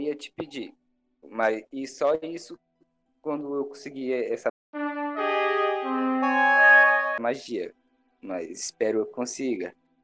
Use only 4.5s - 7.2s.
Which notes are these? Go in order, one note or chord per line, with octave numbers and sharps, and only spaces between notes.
D4
G4 G#4 D#5
C4
C#5 G#5
D#5